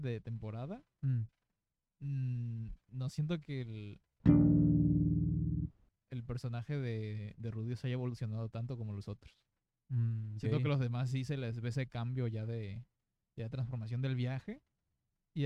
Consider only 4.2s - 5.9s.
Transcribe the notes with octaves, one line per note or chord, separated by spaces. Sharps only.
A#1 D#2 D4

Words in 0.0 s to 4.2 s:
de temporada, mm, mm, no siento que el,